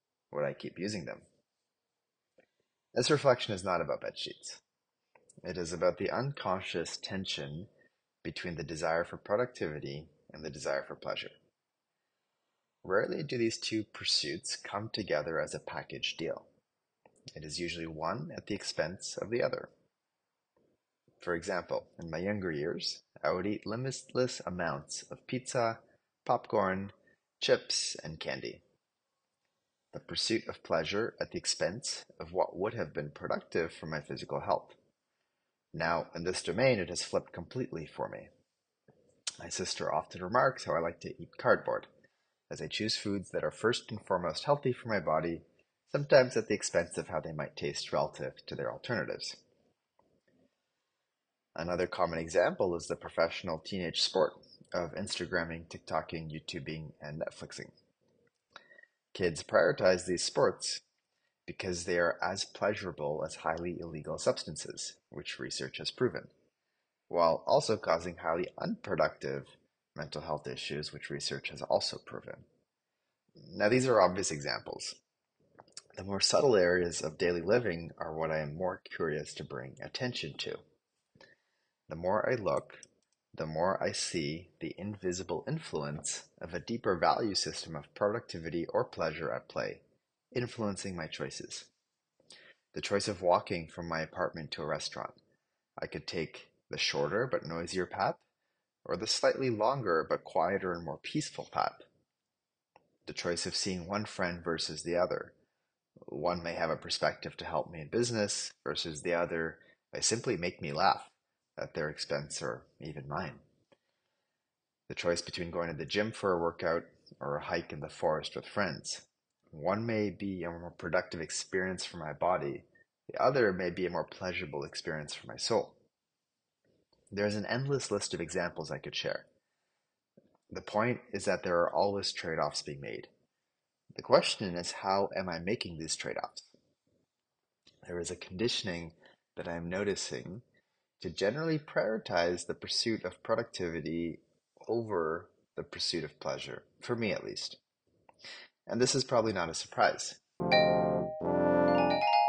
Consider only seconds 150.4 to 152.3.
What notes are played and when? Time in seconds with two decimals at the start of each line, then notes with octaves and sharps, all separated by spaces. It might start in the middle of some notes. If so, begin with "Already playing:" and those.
Already playing: D2 C3 F3
150.52 D#5 G5
151.21 F2 C3 G3 D4
151.68 F5
151.75 A#5
151.78 F5 G#5
151.90 D#5 G5
152.01 F5 G#5
152.07 A#5
152.13 F5 G#5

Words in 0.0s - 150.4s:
Would I keep using them? This reflection is not about bed sheets. It is about the unconscious tension between the desire for productivity and the desire for pleasure. Rarely do these two pursuits come together as a package deal. It is usually one at the expense of the other. For example, in my younger years, I would eat limitless amounts of pizza, popcorn, chips, and candy. The pursuit of pleasure at the expense of what would have been productive for my physical health. Now, in this domain, it has flipped completely for me. My sister often remarks how I like to eat cardboard, as I choose foods that are first and foremost healthy for my body, sometimes at the expense of how they might taste relative to their alternatives. Another common example is the professional teenage sport of Instagramming, TikToking, YouTubing, and Netflixing. Kids prioritize these sports because they are as pleasurable as highly illegal substances, which research has proven, while also causing highly unproductive mental health issues, which research has also proven. Now, these are obvious examples. The more subtle areas of daily living are what I am more curious to bring attention to. The more I look, the more I see the invisible influence of a deeper value system of productivity or pleasure at play influencing my choices. The choice of walking from my apartment to a restaurant. I could take the shorter but noisier path, or the slightly longer but quieter and more peaceful path. The choice of seeing one friend versus the other. One may have a perspective to help me in business, versus the other may simply make me laugh at their expense or even mine. The choice between going to the gym for a workout or a hike in the forest with friends. One may be a more productive experience for my body, the other may be a more pleasurable experience for my soul. There's an endless list of examples I could share. The point is that there are always trade offs being made. The question is how am I making these trade offs? There is a conditioning that I am noticing to generally prioritize the pursuit of productivity over the pursuit of pleasure, for me at least. And this is probably not a surprise.